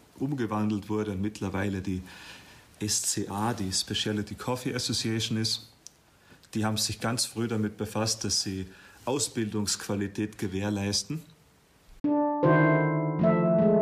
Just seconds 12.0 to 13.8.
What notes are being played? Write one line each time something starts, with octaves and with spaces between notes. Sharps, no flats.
D4
D3 D#3 E4 F#4 C5
F3 A3 E5
G#3 A3